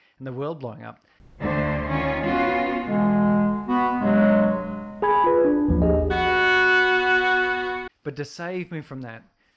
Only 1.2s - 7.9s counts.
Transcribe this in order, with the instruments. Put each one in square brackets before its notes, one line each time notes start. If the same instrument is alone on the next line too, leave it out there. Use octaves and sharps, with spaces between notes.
[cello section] D2 D3 A3 C5
D#3 C#4 F4
B3 C#4 F4 F#4
[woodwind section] B2 D3 E3 G#3
B3 F#4
G2 C3 F#3 G#3
[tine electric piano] G#4 G#5 B5 G#6
F4 B4
D4
G#1 D#2 F3
G4 G#4 D#5
[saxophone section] B3 F#4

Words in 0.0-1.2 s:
and the world blowing up,